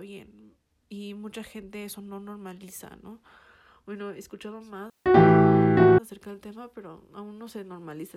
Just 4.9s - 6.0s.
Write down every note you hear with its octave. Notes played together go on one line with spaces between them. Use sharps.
F#4
A2 E3 G4
A2 E3 F#4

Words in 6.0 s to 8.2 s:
acerca del tema, pero aún no se normaliza